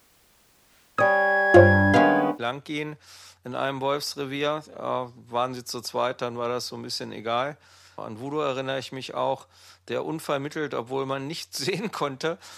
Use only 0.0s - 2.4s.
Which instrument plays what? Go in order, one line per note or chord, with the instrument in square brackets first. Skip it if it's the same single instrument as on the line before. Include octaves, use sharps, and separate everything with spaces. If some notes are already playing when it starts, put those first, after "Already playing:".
[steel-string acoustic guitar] G3 C#4 [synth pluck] D#6 [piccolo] G#6
[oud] G2 [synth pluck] F4 C5 C#5
[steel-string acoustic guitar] D#3 G#3 B3 [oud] C#4 F5